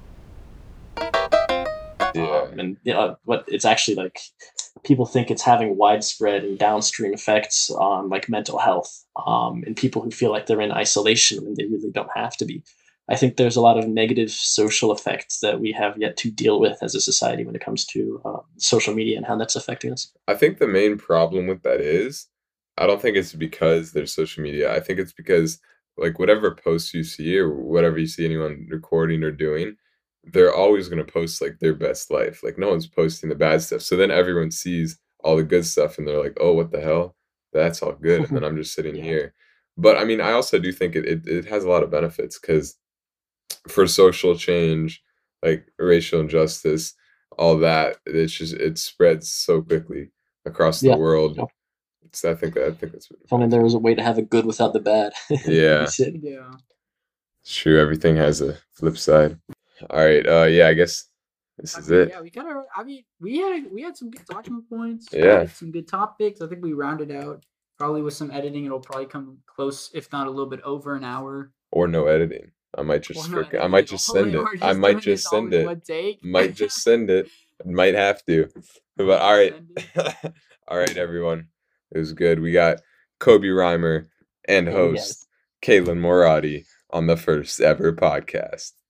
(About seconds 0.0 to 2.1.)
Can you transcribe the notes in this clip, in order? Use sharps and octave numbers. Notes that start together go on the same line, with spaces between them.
E4 A#4
G4 A#4 B4 C#5 E5
G4 D#5 E5
C4 F4
D#5
F4 C#5 F5 F#5